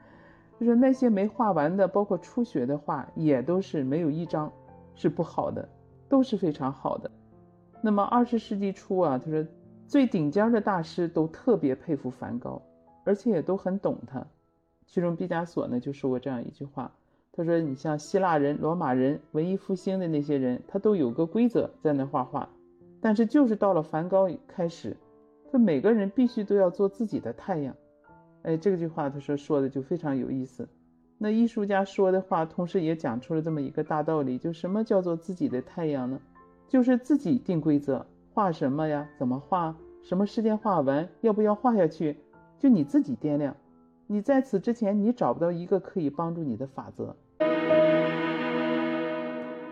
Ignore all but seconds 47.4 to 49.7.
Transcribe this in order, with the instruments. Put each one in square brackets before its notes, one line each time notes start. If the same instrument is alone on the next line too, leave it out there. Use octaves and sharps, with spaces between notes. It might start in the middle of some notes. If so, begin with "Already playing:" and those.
Already playing: [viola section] E3 B3 D#4 [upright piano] D#5
[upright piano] D#5